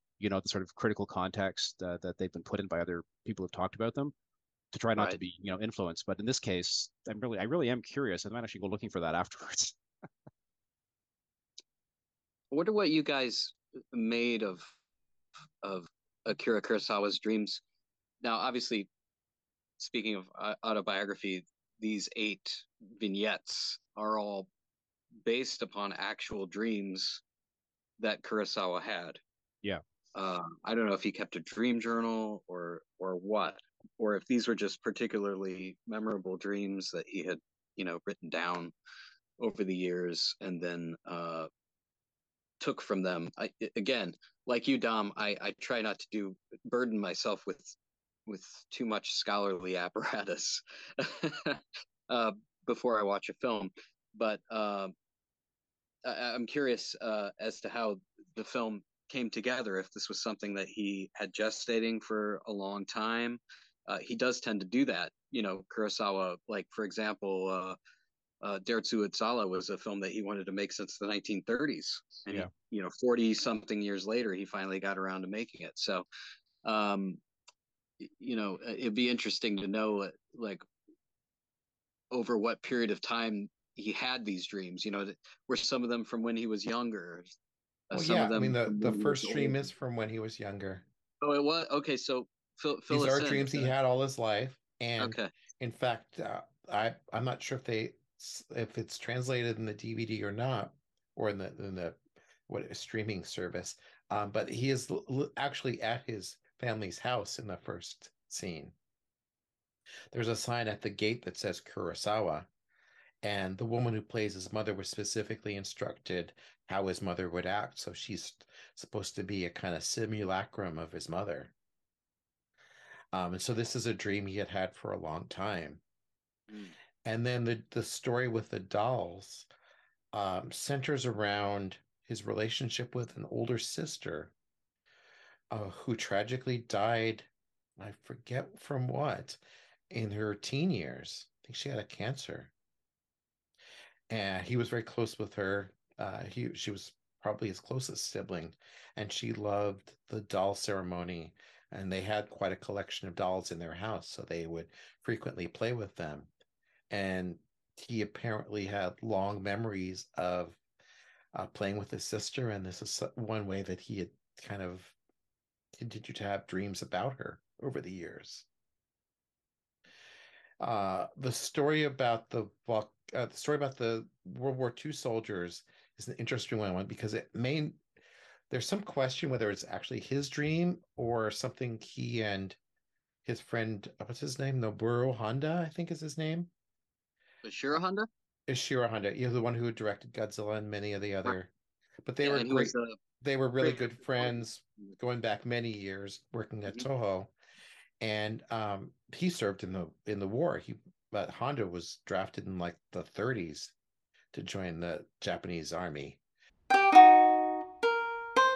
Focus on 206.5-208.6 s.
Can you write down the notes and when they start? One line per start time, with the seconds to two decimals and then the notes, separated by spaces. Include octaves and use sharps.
206.70 G4 G5
206.92 D#4 F#4
207.83 A#4
208.36 C5